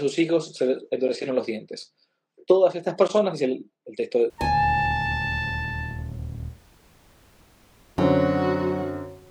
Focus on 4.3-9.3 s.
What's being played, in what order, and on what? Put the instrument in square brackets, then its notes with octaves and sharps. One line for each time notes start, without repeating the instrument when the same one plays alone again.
[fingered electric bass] D#1 D2 [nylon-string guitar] G#5 [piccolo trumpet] A5
[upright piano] F#2 D3 C4 [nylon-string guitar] F#3 [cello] F#4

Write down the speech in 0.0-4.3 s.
sus hijos se endurecieron los dientes. Todas estas personas, dice el, el texto